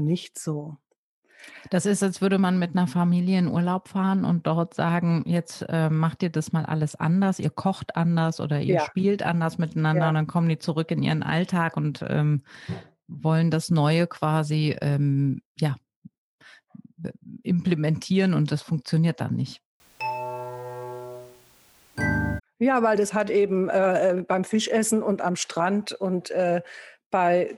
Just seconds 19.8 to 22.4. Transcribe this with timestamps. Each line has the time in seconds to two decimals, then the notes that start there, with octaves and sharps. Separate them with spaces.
20.01 B2 A5
21.98 D#2 G#2 B2 D3 D4 G6 B6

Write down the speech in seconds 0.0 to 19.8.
nicht so. Das ist, als würde man mit einer Familie in Urlaub fahren und dort sagen, jetzt äh, macht ihr das mal alles anders, ihr kocht anders oder ihr ja. spielt anders miteinander ja. und dann kommen die zurück in ihren Alltag und ähm, wollen das Neue quasi ähm, ja implementieren und das funktioniert dann nicht.